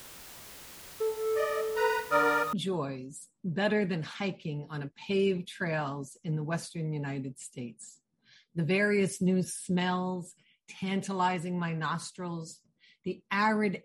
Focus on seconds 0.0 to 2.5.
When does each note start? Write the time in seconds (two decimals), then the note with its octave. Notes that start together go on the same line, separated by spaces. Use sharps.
1.00 A4
1.36 D5 D#5
1.76 B4 A#5
2.11 D3 A#4 D5 D#6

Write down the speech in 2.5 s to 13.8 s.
joys better than hiking on a paved trails in the western United States. The various new smells tantalizing my nostrils, the arid